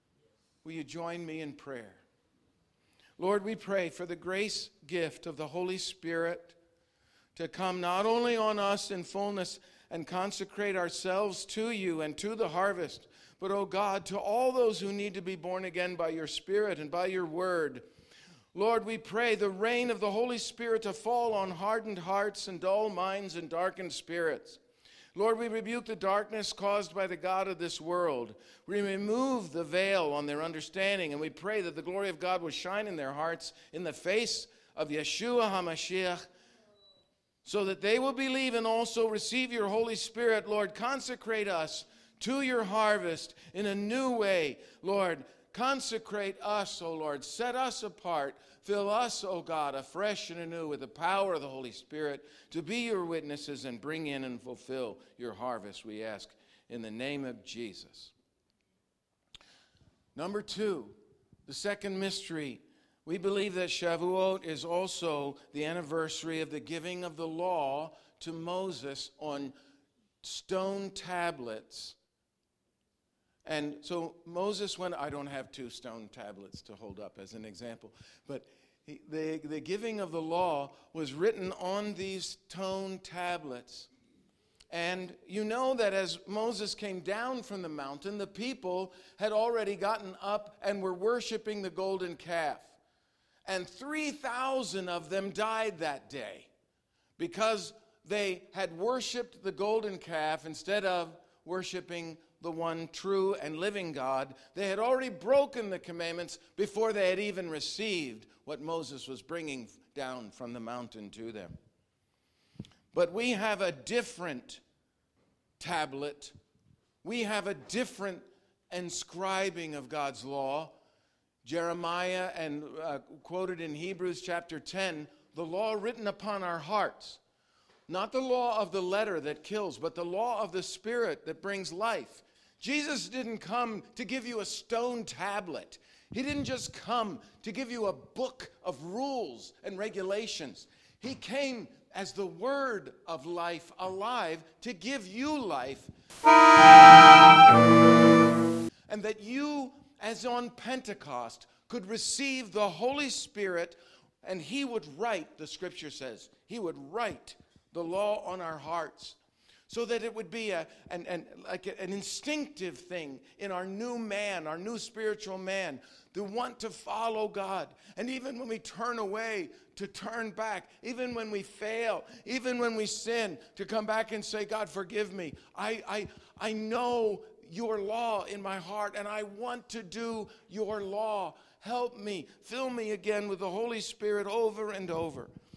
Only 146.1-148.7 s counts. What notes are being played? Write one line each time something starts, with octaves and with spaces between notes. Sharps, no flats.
D#4 E4 A#4
G5 E6
A#2 E3 D5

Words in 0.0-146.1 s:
Will you join me in prayer? Lord, we pray for the grace gift of the Holy Spirit to come not only on us in fullness and consecrate ourselves to you and to the harvest, but, O oh God, to all those who need to be born again by your Spirit and by your word. Lord, we pray the rain of the Holy Spirit to fall on hardened hearts and dull minds and darkened spirits. Lord, we rebuke the darkness caused by the God of this world. We remove the veil on their understanding, and we pray that the glory of God will shine in their hearts in the face of Yeshua HaMashiach, so that they will believe and also receive your Holy Spirit. Lord, consecrate us to your harvest in a new way. Lord, Consecrate us, O Lord. Set us apart. Fill us, O God, afresh and anew with the power of the Holy Spirit to be your witnesses and bring in and fulfill your harvest, we ask in the name of Jesus. Number two, the second mystery. We believe that Shavuot is also the anniversary of the giving of the law to Moses on stone tablets and so Moses went, I don't have two stone tablets to hold up as an example, but he, the, the giving of the law was written on these stone tablets. And you know that as Moses came down from the mountain, the people had already gotten up and were worshiping the golden calf. And 3,000 of them died that day because they had worshiped the golden calf instead of worshiping the one true and living God. They had already broken the commandments before they had even received what Moses was bringing down from the mountain to them. But we have a different tablet, we have a different inscribing of God's law. Jeremiah and uh, quoted in Hebrews chapter 10 the law written upon our hearts. Not the law of the letter that kills, but the law of the Spirit that brings life. Jesus didn't come to give you a stone tablet. He didn't just come to give you a book of rules and regulations. He came as the word of life alive to give you life,